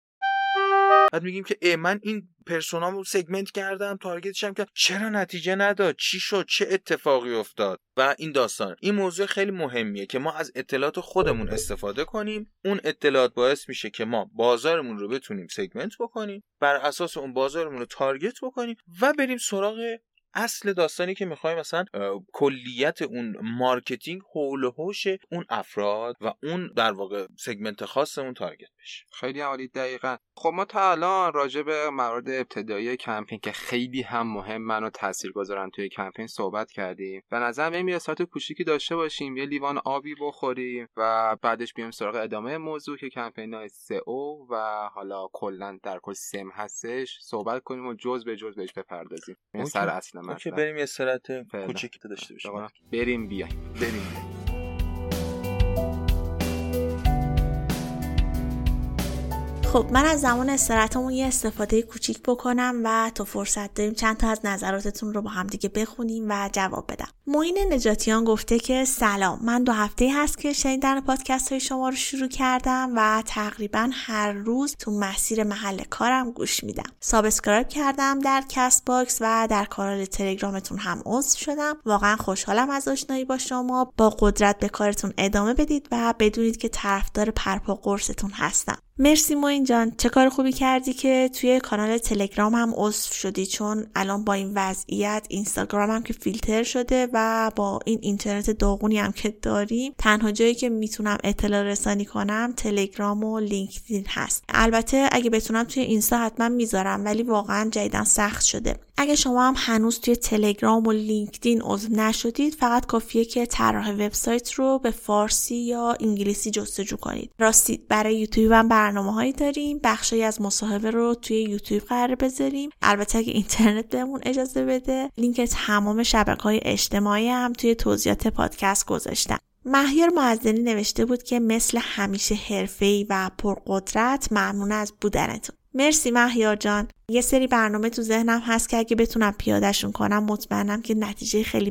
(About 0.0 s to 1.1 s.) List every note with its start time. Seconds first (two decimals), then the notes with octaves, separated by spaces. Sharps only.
0.22 G5
0.56 G4
0.90 D#5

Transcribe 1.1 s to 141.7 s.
بعد میگیم که ای من این persona مو segment کردم target شم که چرا نتیجه نداد؟ چی شد؟ چه اتفاقی افتاد؟ و این داستان. این موضوع خیلی مهمیه که ما از اطلاعات خودمون استفاده کنیم. اون اطلاعات باعث میشه که ما بازارمون رو بتونیم segment بکنیم. بر اساس اون بازارمون رو target بکنیم و بریم سراغ اصل داستانی که می‌خوایم مثلا کلیت اون marketing حول و حوش اون افراد و اون در واقع segment خاص اون target بشه. خیلی عالی دقیقا. خب ما تا الان راجع به موارد ابتدایی کمپین که خیلی هم مهم و تاثیر گذارن توی کمپین صحبت کردیم. به نظر میاد یه استراحت کوچیکی داشته باشیم یه لیوان آبی بخوریم و بعدش بیایم سراغ ادامه موضوع که کمپین های او و حالا کلا در کل سم هستش صحبت کنیم و جزء به جزء بهش بپردازیم. این سر اصل. مثلا بریم یه استراحت کوچیکی داشته باشیم بریم بیایم. بریم خب من از زمان استراحتمون یه استفاده کوچیک بکنم و تا فرصت داریم چند تا از نظراتتون رو با هم دیگه بخونیم و جواب بدم. معین نجاتیان گفته که سلام من دو هفته هست که شنیدن پادکست های شما رو شروع کردم و تقریبا هر روز تو مسیر محل کارم گوش میدم. subscribe کردم در کست‌باکس و در کانال تلگرامتون هم عضو شدم. واقعا خوشحالم از آشنایی با شما. با قدرت به کارتون ادامه بدید و بدونید که طرفدار پرپا قرصتون هستم. مرسی معین جان. چه کار خوبی کردی که توی کانال تلگرام هم عضو شدی؟ چون الان با این وضعیت اینستاگرام هم که فیلتر شده و با این اینترنت داغونی هم که داریم تنها جایی که می‌تونم اطلاع رسانی کنم تلگرام و لینکدین هست. البته اگه بتونم توی اینستا حتما می‌ذارم ولی واقعا جدیدا سخت شده. اگه شما هم هنوز توی تلگرام و لینکدین عضو نشدید فقط کافیه که طراح وبسایت رو به فارسی یا انگلیسی جستجو کنید. راستی برای یوتیوب هم برنامه هایی داریم. بخشی از مصاحبه رو توی یوتیوب قرار بذاریم. البته اگه اینترنت بهمون اجازه بده لینک تمام شبکه های اجتماعی هم توی توضیحات پادکست گذاشتم. مهیار معزنی نوشته بود که مثل همیشه حرفه‌ای و پرقدرت ممنون از بودنتون. مرسی مهیار جان. یه سری برنامه تو ذهنم هست که اگه بتونم پیادهشون کنم مطمئنم که نتیجه خیلی